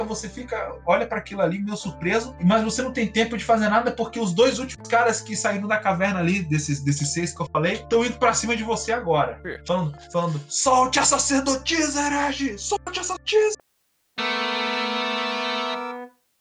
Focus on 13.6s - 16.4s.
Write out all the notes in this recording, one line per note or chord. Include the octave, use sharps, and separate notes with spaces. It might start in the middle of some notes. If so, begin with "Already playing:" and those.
A3 B3 A#4 D6 E6